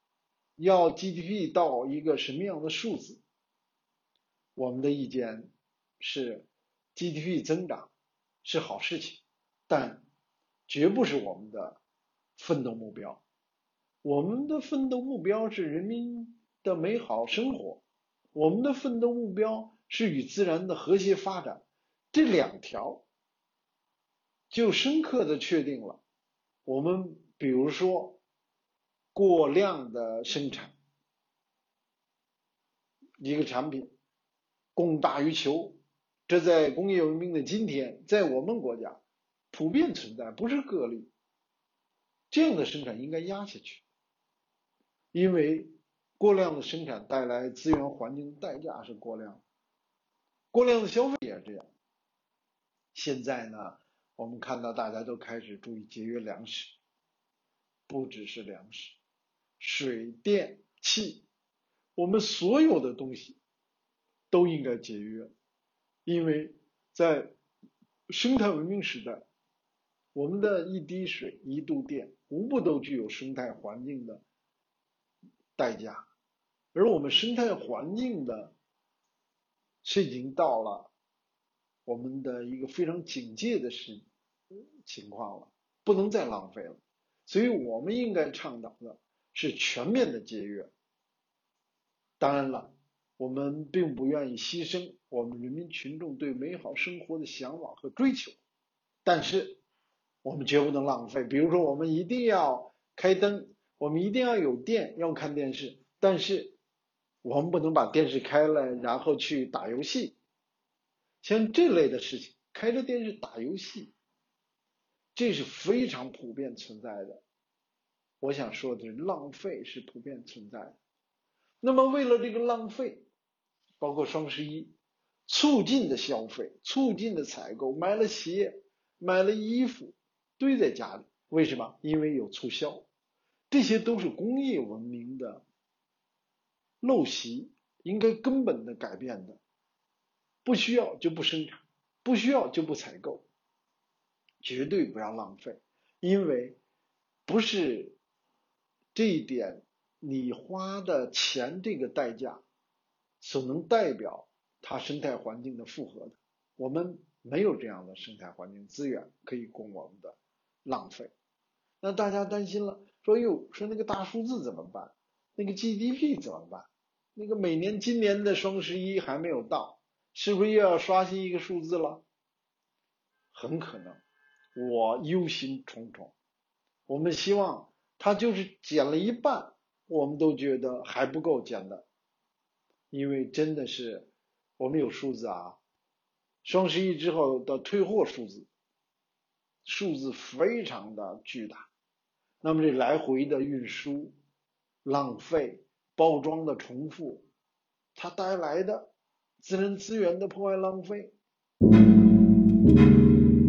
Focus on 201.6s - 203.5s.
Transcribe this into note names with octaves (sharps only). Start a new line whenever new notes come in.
A1 G#2 F#3 A3 E4
D#2 C#3 G#3 D#4